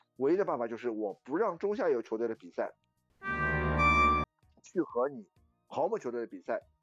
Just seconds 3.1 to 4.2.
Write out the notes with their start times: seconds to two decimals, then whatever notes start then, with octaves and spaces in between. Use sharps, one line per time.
3.24 D2 D#3 A#3 G4
3.78 D6